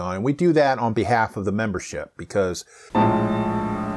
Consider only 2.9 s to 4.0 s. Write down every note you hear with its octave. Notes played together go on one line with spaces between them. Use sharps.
A#1 A2 F3 G#3 A5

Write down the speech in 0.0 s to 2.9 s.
on. And we do that on behalf of the membership because